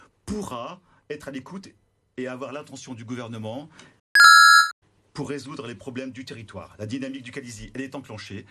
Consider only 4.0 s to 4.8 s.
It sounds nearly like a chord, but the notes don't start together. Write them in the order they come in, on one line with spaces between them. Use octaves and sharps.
G#6 F6 E6